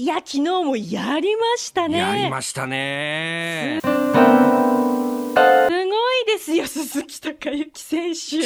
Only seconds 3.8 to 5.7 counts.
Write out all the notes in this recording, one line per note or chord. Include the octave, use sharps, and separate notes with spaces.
C4 D4
A3 B3 C4 A#4 E5 G5
A4 C5 D#5 F5 F#5 A5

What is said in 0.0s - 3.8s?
いや、昨日もやりましたね。やりましたね。